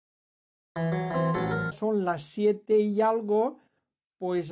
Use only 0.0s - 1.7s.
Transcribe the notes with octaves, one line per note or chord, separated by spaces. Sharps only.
E3
F#3
E3 C4
A1 F#3 A4
A#4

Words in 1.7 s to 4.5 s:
son las 7 y algo, pues